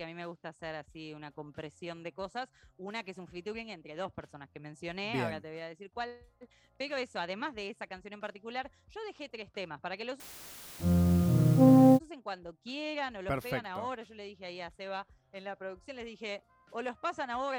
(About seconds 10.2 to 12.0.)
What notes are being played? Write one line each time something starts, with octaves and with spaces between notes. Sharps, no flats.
F2 F3
B2 D#3
C4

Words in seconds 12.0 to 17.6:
usen cuando quieran o los pegan Perfecto. ahora. Yo le dije ahí a Seba en la producción, les dije, o los pasan ahora,